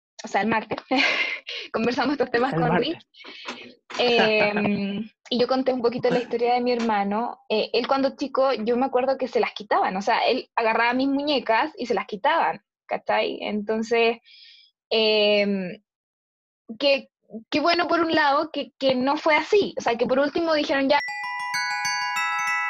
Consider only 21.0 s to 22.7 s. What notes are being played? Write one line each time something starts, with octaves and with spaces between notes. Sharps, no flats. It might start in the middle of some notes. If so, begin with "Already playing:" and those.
Already playing: B6
G#5
B5
B5
F#6 G#6 C#7
G#5
B5 G#6 C#7
B5
E6 B6 E7
G#5
C#7
B5 B6 E7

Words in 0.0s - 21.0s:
o sea, el martes, conversamos estos temas con Rich, em, y yo conté un poquito la historia de mi hermano. Eh, él cuando chico, yo me acuerdo que se las quitaban, o sea, él agarraba mis muñecas y se las quitaban, ¿cachai? Entonces eh, que, bueno por un lado que, no fue así, o sea, que por último dijeron ya